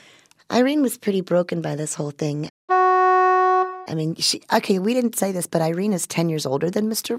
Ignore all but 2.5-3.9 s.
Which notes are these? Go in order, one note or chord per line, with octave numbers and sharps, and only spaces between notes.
F#4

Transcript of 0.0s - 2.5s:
Irene was pretty broken by this whole thing.